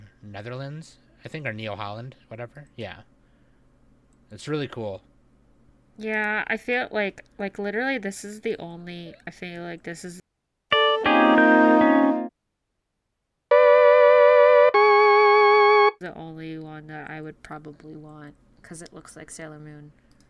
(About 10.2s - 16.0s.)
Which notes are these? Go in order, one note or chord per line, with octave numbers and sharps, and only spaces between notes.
A4 D5
A#3 C4 C#4 D#4 F4 G4 G#4
A#4 G6
C#4
B4 D5
G#4 C#6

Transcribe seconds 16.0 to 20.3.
the only one that I would probably want cuz it looks like Sailor Moon.